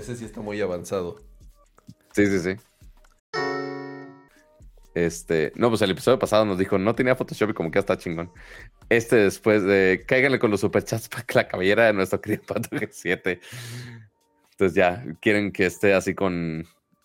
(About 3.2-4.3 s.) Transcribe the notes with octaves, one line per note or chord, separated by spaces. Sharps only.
C#3 F#4 A4